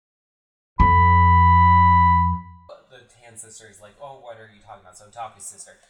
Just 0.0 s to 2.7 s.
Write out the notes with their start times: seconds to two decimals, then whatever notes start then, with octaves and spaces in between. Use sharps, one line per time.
0.80 F2 B5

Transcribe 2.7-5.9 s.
the the tan sister is like, "Oh, what are you talking about?" So Otaku sister,